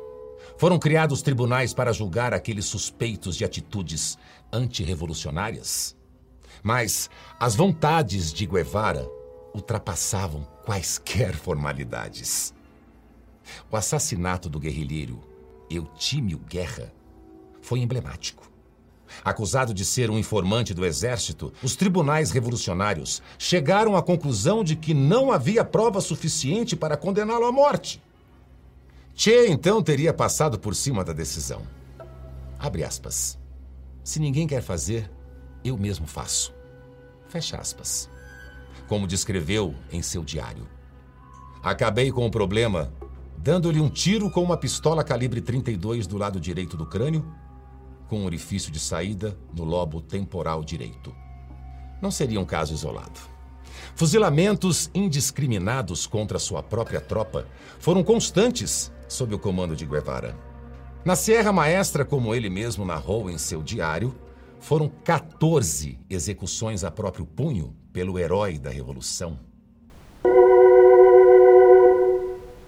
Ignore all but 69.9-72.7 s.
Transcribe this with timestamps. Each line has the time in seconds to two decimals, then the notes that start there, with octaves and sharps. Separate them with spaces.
70.25 F#4 B4